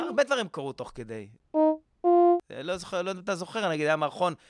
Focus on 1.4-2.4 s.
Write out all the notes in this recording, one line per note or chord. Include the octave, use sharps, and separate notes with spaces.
D#4
F4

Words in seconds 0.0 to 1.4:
הרבה דברים קרו תוך כדי.